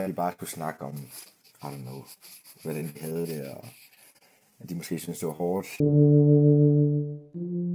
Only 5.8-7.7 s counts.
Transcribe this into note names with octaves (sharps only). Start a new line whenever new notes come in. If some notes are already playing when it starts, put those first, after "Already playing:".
Already playing: D3
F3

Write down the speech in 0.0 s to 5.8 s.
at de bare skulle snakke om, I don't know, hvordan de havde det, og at de måske synes, det var hårdt.